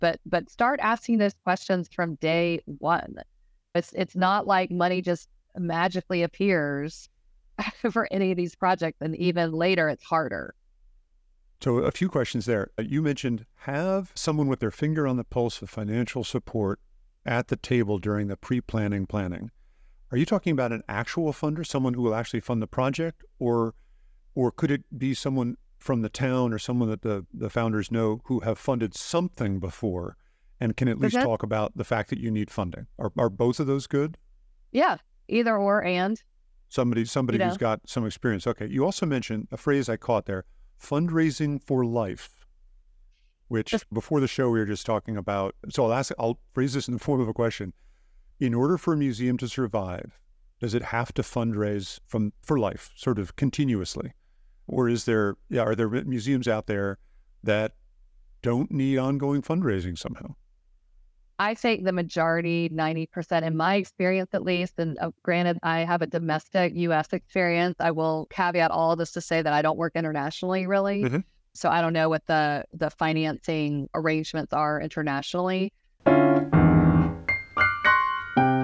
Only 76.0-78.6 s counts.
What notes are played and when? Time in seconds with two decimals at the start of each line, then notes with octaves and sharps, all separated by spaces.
76.06 D3 C#4 E4 F4
76.53 G#1 E2 G2
77.29 C7
77.57 D6 F6 F#6 C7
77.85 C6 C#6 F#6 A#6 C#7
78.36 C3 G5